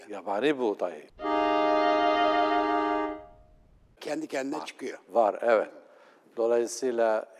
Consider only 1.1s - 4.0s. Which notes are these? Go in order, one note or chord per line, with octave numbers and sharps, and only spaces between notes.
D#4 G4 G#4 D#5 F5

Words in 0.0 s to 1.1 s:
yabani buğday